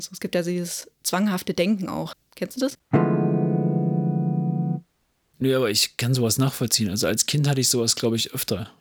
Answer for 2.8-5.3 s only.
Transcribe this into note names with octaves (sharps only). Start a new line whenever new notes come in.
D3 E3 F3 G#3 A3 B3